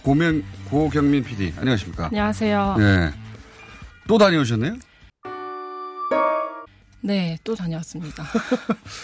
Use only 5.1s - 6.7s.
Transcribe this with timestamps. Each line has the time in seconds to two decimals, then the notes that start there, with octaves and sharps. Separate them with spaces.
5.25 D4 F#4 D6
6.11 D#4 E4 A#4 C#5